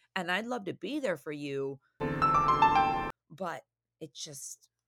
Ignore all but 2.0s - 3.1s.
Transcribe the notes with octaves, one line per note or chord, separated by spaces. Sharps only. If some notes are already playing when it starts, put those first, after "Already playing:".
Already playing: E2 D3 C4 A4
E6
D6
C6
A5
G5